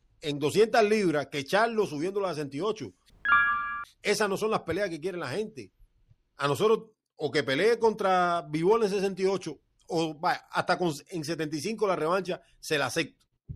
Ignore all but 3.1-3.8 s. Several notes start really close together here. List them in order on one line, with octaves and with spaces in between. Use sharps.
G#6 F6 D6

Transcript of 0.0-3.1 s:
en 200 libras que Charlo subiéndolo a 68.